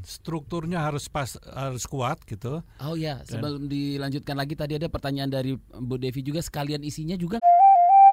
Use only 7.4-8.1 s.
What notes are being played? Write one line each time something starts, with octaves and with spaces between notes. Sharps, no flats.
F5
G5
F5
G5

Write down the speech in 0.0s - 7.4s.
Strukturnya harus pas harus kuat gitu. Oh ya, sebelum dilanjutkan lagi tadi ada pertanyaan dari Bu Devi juga sekalian isinya juga